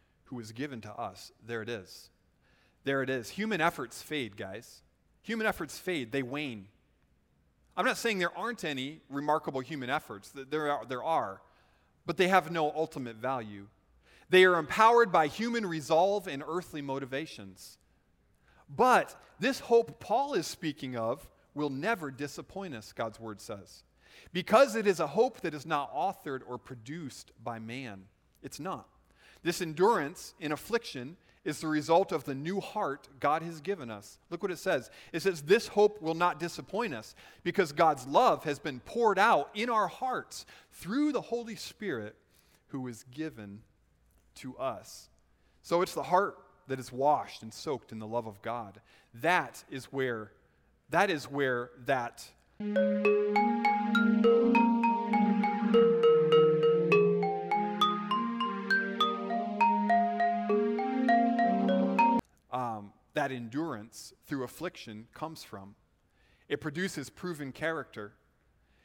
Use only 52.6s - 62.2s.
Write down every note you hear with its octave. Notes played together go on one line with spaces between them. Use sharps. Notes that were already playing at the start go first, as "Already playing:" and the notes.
Already playing: G#3
C#5
G#4
A#3 G#5
G#3 G#5
A#3 F6
C4 A#4
A#3 A#5
G#3 A#5
G3 G#5
G#5
F3 A#4
D#3 A#4
F3 A#4
A#4
G#4
G5
G#3 G#5
D#6
A#3 C6
G3 C6
G3 G6
D#6
G#3 F5
A#5
F5
F5
A#3 G#4
C4 G5
A#3 F5
G3 F5
C#5
A#5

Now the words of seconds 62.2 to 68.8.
um, that endurance through affliction comes from. It produces proven character.